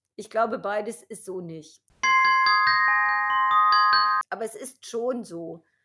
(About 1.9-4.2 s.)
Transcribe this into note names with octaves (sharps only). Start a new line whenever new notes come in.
C6 G#6 C7
C6 G#6
D#6 G#6
G6 A#6
G#5
G6
C6
D#6
C6 G#6
C6 G6